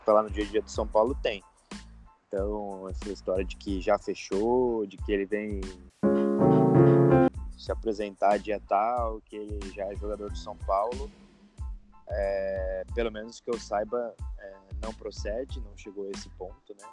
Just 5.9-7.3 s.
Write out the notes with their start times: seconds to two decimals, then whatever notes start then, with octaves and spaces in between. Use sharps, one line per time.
6.03 G#3 C#4 F4
6.39 C3 D#3 F#3 A3
6.74 C#3 F3 A3
7.10 C4 F4